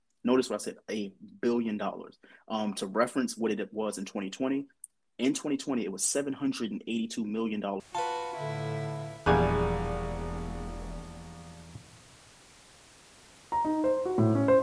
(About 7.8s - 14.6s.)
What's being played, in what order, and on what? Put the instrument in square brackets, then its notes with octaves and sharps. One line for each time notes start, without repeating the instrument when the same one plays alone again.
[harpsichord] F4 B4 [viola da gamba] F#4 [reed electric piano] A5
[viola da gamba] A2 E4 [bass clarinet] D3
[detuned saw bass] E1 [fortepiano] A#1 G#5 F#6 [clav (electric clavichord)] E2 G3 [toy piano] G#4 B5
[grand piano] A#5
D#4
C5
F#4
A2
C#4
C5